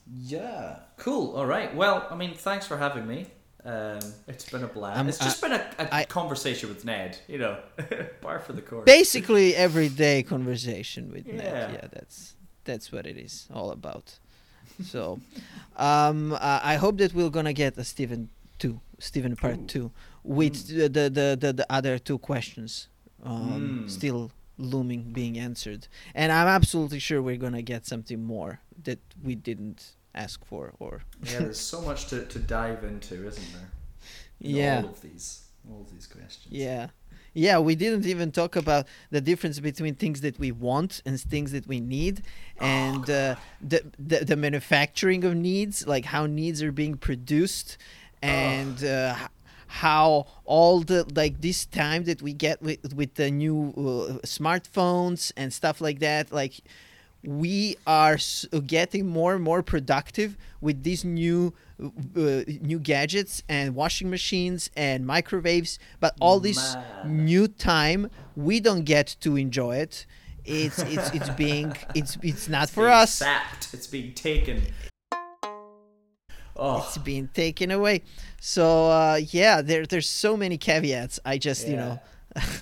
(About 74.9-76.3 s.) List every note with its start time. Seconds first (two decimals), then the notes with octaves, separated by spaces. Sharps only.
75.12 F4
75.43 G#3